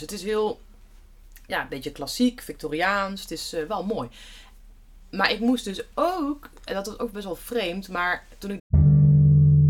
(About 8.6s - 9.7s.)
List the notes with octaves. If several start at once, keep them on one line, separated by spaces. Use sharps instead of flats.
E2 D3 G3